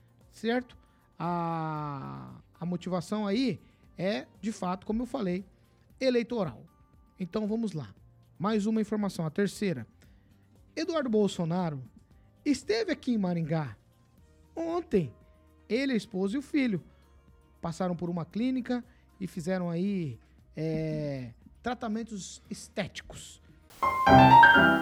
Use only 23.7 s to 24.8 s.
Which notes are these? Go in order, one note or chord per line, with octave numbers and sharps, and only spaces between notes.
C6
C2 C3 G3 C4 G5
A5
A#5
G6
E3 G3 C4 F6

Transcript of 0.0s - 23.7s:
Certo? a, a motivação aí é, de fato, como eu falei, eleitoral. Então vamos lá. Mais uma informação, a terceira. Eduardo Bolsonaro esteve aqui em Maringá ontem. Ele, a esposa e o filho passaram por uma clínica e fizeram aí é, tratamentos estéticos.